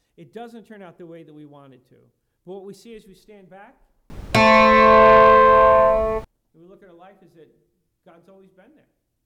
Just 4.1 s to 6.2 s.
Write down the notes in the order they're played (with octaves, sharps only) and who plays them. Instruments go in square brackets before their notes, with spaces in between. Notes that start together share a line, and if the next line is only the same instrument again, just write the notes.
[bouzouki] A3 [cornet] C5